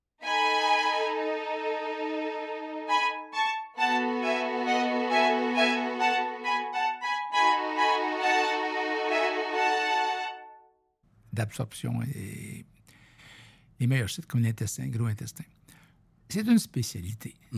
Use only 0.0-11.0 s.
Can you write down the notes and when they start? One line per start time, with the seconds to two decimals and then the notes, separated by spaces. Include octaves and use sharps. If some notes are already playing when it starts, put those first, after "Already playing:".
0.23 D#4 A4 G#5 B5
2.89 G#5 B5
3.34 A5 C#6
3.78 B3 F#4 A4 F#5 A5
4.22 E5 G#5
4.66 D#5 F#5
5.11 E5 G#5
5.56 E5 G#5
6.00 F#5 A5
6.44 G#5 B5
6.74 F#5 A5
7.03 G#5 B5
7.33 D#4 F#4 A4 G#5 B5
7.77 G#5 B5
8.22 F#5 A5
9.10 E5 G#5
9.55 F#5 A5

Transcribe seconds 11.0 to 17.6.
d'absorption et les meilleurs sites comme l'intestin, gros intestin. C'est une spécialité.